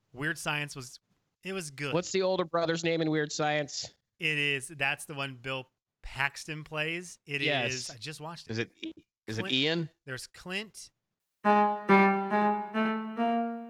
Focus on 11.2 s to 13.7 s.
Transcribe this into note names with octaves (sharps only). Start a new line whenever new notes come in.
G#3
G3
G#3
A3
A#3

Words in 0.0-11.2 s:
Weird Science was. It was good. What's the older brother's name in Weird Science? It is. That's the one Bill Paxton plays. It is. Yes. I just watched it. is it is it Ian? There's Clint.